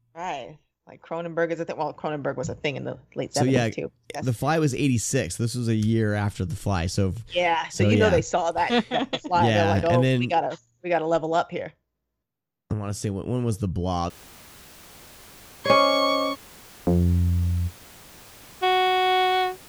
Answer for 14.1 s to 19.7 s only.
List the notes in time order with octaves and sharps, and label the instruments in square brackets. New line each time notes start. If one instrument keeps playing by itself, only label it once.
[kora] C#4 C#5 [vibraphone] C5 D#5 D6 [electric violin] C#6
[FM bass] F2
[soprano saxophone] F#4